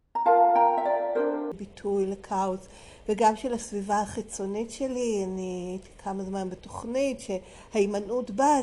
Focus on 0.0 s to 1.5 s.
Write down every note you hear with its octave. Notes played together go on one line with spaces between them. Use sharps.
A#5
F4 A#4 F5 A5
G5 A#5
E5
D5
D4 G4 A#4 C5